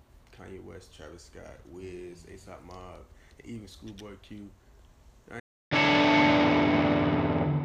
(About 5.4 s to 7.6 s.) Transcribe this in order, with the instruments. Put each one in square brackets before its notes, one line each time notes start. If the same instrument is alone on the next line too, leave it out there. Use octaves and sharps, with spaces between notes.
[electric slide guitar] E2 D3 D4 E4 C#5 A5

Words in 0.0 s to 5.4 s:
Kanye West, Travis Scott, Wiz, ASAP Mob, even Schoolboy Q. I